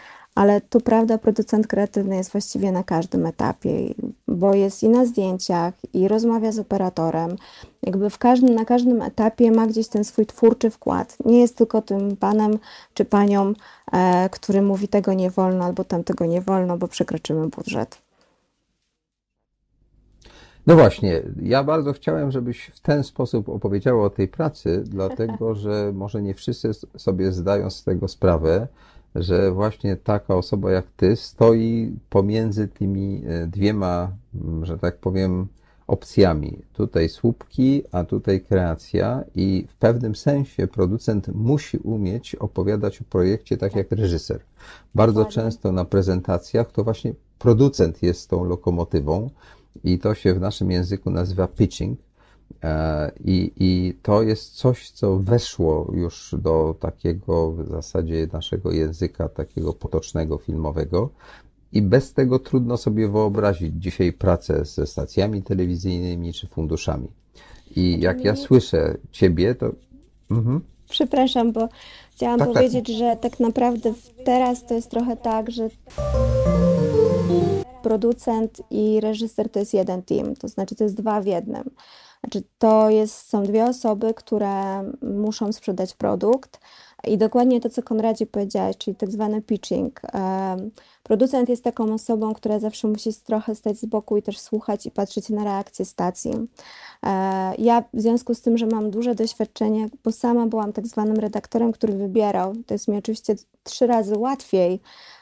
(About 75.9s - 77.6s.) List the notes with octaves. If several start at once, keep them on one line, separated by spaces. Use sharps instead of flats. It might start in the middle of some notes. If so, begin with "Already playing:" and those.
C2 D5
A#2 C5
C2 C5
F3 D5
A#4
G2 C5
D3 A#4
G2 A4
A#4
C5
F3
A#4
G2 F4
D3 G4